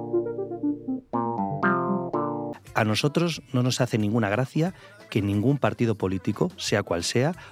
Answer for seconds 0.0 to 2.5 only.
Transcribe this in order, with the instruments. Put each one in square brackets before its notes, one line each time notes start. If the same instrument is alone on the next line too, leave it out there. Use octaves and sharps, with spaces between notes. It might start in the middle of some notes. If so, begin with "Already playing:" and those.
Already playing: [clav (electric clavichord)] A#2 D3
[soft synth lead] F4
A#4
G4
F4
D4
C4
[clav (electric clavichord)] A#2 [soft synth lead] C4
[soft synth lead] A#3
[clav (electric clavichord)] G2 [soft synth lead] G3
[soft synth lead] D3
[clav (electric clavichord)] C3 F3 [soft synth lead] G3
[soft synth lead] G3
[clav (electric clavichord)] A#2 D3 [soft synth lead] F4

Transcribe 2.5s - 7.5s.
a nosotros no nos hace ninguna gracia que ningún partido político, sea cual sea,